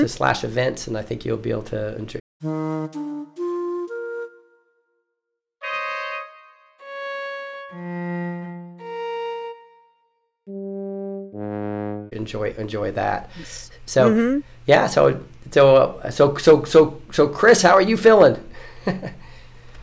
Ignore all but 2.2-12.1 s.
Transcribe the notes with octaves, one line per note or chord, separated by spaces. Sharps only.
D#3
D4
F4
A#4
C5 C#5 D#5
C#5
F3
A#4
G3
G#2